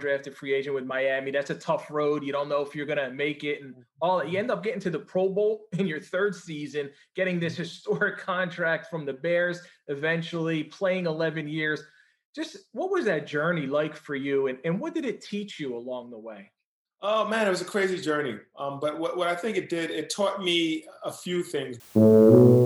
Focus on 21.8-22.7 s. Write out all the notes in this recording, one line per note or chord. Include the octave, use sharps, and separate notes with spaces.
A2
B2